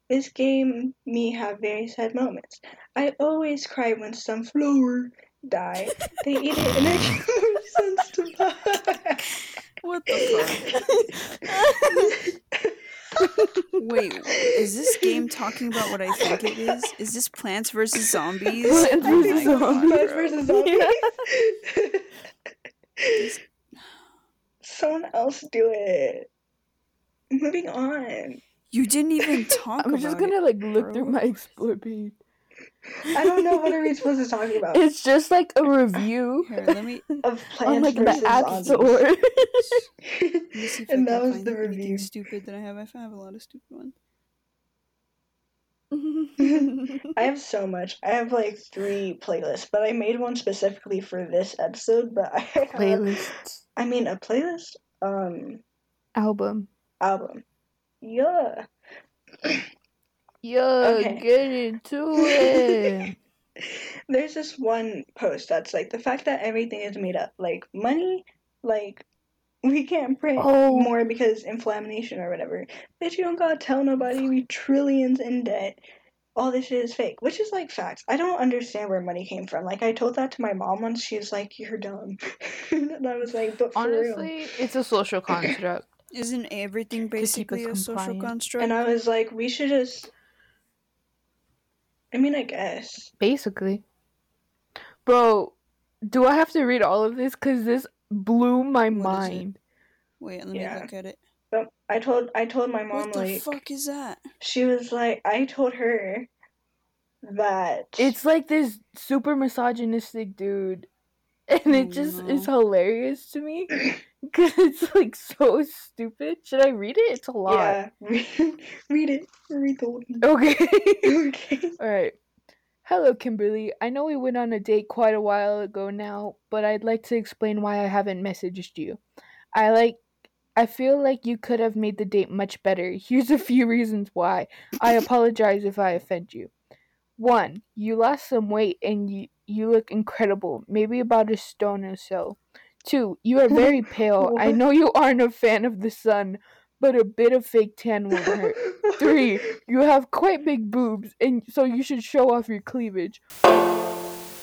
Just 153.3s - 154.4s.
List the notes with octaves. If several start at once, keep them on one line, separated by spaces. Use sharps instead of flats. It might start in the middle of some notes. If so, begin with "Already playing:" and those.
F3 A3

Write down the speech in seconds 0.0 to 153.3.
This game me have very sad moments. I always cry when some flower die. They eat it and it more sense to buy. What the fuck? Wait, is this game talking about what I think it is? Is this Plants vs Zombies? Plants Oh vs. my God, Zombies. bro. Plants versus zombies. Someone else do it. Moving on. You didn't even talk I'm about just gonna it. like look through my explore page. I don't know what are we supposed to talk about. It's just like a review Here, let me, Of plants like versus the app zombies. store. let me see if and that was the review. stupid that I have. I have a lot of stupid ones. I have so much. I have like three playlists, but I made one specifically for this episode. But I have, Playlists. I mean, a playlist um Album. album. Yeah. Yo, Okay. get into it. There's this one post that's like the fact that everything is made up, like money, like we can't print Oh. more because inflammation or whatever. Bitch, you don't gotta tell nobody we trillions in debt. All this shit is fake, which is like facts. I don't understand where money came from. Like I told that to my mom once. She was like, "You're dumb," and I was like, "But for real." Honestly, it's a social construct. Isn't everything basically a social construct? And I was like, "We should just." I mean, I guess. Basically. Bro, do I have to read all of this? Because this blew my What it? mind. Wait, let Yeah. me look at it. But I told I told my mom like. what the like fuck is that? she was like I told her that It's like this super misogynistic dude. And it Oh, just no. is hilarious to me. Because it's like so stupid. Should I read it? It's a lot. yeah read it read the one. Okay. okay Alright. Hello, Kimberly. I know we went on a date quite a while ago now, but I'd like to explain why I haven't messaged you. I like. I feel like you could have made the date much better. Here's a few reasons why. I apologize if I offend you. One, you lost some weight and you, you look incredible, maybe about a stone or so. Two, you are very pale. I know you aren't a fan of the sun, but a bit of fake tan won't hurt. Three, you have quite big boobs, and so you should show off your cleavage.